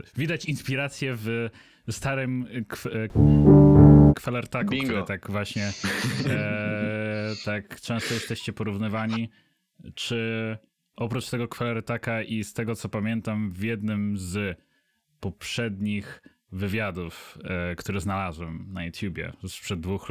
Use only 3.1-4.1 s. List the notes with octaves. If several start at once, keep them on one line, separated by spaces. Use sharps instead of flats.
D2
D3 G3
D2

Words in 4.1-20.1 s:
kwalertaku, Bingo. który tak właśnie e, tak często jesteście porównywani. Czy oprócz tego kwalertaka i z tego co pamiętam w jednym z poprzednich wywiadów, e, które znalazłem na YouTubie sprzed dwóch